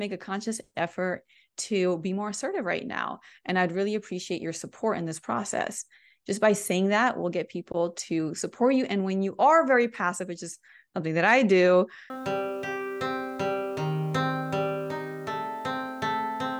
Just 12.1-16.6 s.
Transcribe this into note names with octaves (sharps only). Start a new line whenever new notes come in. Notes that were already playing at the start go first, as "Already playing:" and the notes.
Already playing: C4
G3
G4
C4
G3
D#3
C4
G3
D#4
A3
C4
A3
C4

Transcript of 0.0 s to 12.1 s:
make a conscious effort to be more assertive right now. And I'd really appreciate your support in this process. Just by saying that, we'll get people to support you. And when you are very passive, which is something that I do,